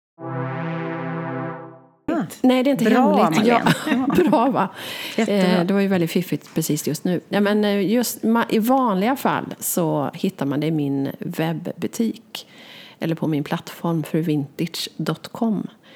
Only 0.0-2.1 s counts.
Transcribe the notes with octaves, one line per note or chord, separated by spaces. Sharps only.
C3 E3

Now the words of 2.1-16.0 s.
Ja. Nej, det är inte Bra, hemligt. Ja. Bra, va? Eh, det var ju väldigt fiffigt precis just nu. Ja, men eh, just, I vanliga fall så hittar man det i min webbutik eller på min plattform fruvintage.com.